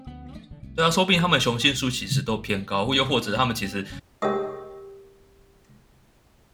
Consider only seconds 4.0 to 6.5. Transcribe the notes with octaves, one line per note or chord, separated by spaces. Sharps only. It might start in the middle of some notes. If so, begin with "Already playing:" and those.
G#3 G4 A#4 G5 D#6